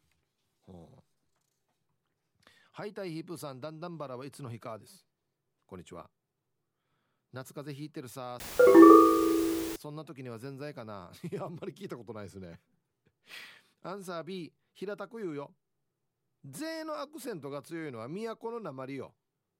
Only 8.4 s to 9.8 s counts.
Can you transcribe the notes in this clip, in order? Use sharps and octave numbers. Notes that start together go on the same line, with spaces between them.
B4
G4
E4
G#4
A4